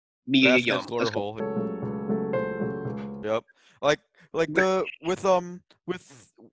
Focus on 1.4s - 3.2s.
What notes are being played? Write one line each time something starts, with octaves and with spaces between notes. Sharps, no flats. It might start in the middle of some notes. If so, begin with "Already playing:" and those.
Already playing: C#2 C#3 F#3 A3 A4 C#5
C#3 F#3 A3
C#2
C#3 F#3 A3
C#2 C5
C#3 F#3 A3
C#2